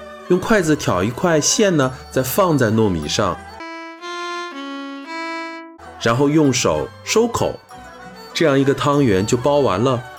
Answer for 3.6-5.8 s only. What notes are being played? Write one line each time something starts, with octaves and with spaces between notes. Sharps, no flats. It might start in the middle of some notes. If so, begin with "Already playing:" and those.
Already playing: E4
F4
C#4
E4